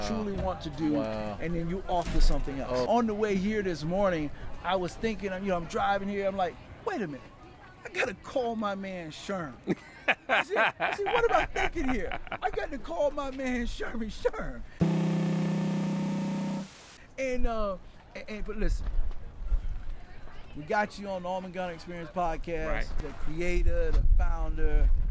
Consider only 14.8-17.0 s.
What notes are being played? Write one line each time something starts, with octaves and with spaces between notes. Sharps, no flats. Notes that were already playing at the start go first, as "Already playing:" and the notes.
E3 G3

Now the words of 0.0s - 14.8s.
you truly want to do, Wow. and then you off to something else. Oh. On the way here this morning, I was thinking, you know, I'm driving here, I'm like, wait a minute, I gotta call my man Sherm. I said, I said, what am I thinking here? I got to call my man Sherman Sherm,